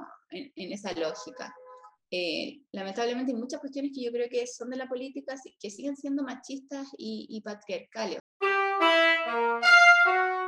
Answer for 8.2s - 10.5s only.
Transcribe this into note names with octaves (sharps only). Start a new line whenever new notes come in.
G4
E4
A#3
F5
F#4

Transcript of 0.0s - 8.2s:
en, esa lógica. Eh, lamentablemente hay muchas cuestiones que yo creo que son de la política que siguen siendo machistas y, y patriarcales.